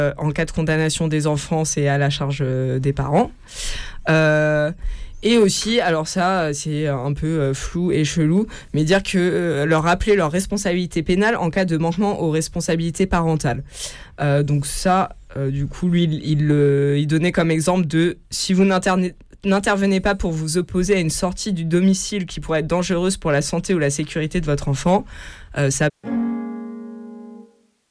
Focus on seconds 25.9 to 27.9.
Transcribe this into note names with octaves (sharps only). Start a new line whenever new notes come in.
G#3 A#3 C#4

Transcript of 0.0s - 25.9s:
en cas de condamnation des enfants, c'est à la charge des parents. Et aussi, alors ça, c'est un peu euh, flou et chelou, mais dire que euh, leur rappeler leur responsabilité pénale en cas de manquement aux responsabilités parentales. Euh, donc ça, du coup, lui, il, donnait comme exemple de si vous n'intervenez pas pour vous opposer à une sortie du domicile qui pourrait être dangereuse pour la santé ou la sécurité de votre enfant, ça